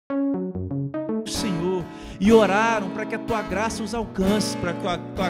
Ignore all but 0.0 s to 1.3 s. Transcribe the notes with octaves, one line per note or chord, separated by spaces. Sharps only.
C#4
F#3
F#2
C#3
D#4
A3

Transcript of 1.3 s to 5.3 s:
Senhor e oraram para que a tua graça os alcance, para que a tua